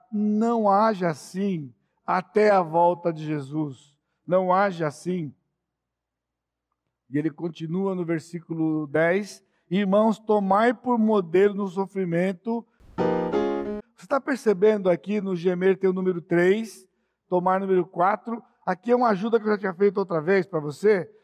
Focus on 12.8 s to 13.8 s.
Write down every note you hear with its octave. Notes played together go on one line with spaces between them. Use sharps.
F3 A#3 D#4 G4 B4
G#3 C#4 F4 G#4
G#3